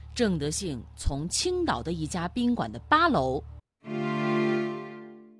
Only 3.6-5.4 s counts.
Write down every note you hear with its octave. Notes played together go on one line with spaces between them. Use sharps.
D3 A3 F4 G4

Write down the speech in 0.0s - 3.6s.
郑德幸从青岛的一家宾馆的八楼